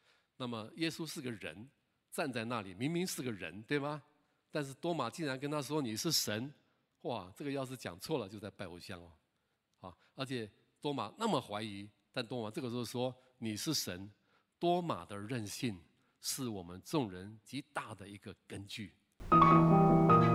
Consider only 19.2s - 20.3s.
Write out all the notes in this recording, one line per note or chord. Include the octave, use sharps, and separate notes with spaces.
E3 D#6
C#6
E3 D#6
G3
E3
A#2 D#6